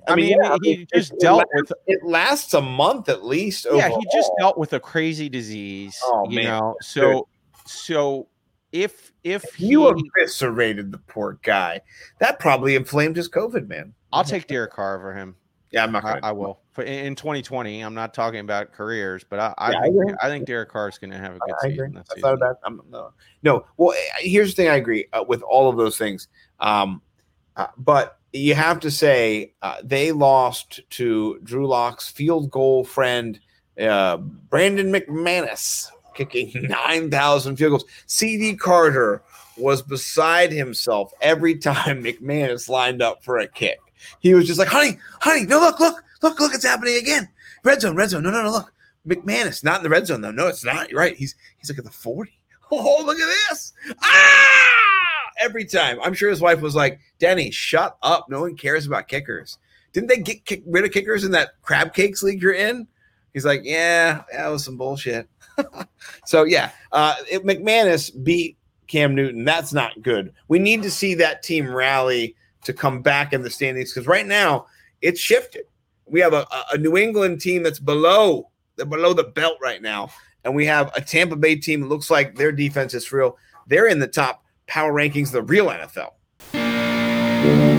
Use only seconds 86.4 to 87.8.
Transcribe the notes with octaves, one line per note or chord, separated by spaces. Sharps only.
A#3 D4
D2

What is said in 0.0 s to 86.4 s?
I, mean, yeah, he just it dealt lasts- with It lasts a month at least. yeah, he just dealt with a crazy disease. Oh, you man, know, so so if if he, You eviscerated the poor guy. That probably inflamed his COVID, man. I'll take Derek Carr over him. Yeah, I'm not I, gonna. I will. For in, in 2020, I'm not talking about careers, but I, I, Yeah, I think, agree. I think Derek Carr is going to have a good I season. agree. this That's season. not bad. I'm, no, no. Well, eh, here's the thing. I agree uh, with all of those things. Um, uh, but you have to say uh, they lost to Drew Lock's field goal friend uh, Brandon McManus, kicking nine thousand field goals. CD Carter was beside himself every time McManus lined up for a kick. He was just like, "Honey, honey, no, look, look, look, look, it's happening again. Red zone, red zone. No, no, no, look." McManus, not in the red zone though. No, it's not. You're right. He's he's like at the 40. Oh, look at this. Ah! Every time. I'm sure his wife was like, Danny, shut up. No one cares about kickers. Didn't they get kick, rid of kickers in that crab cakes league you're in? He's like, Yeah, that was some bullshit. so yeah, uh McManus beat Cam Newton. That's not good. We need to see that team rally to come back in the standings because right now it's shifted. We have a, a- a New England team that's below they're below the belt right now, and we have a Tampa Bay team that looks like their defense is real. They're in the top power rankings of the real NFL.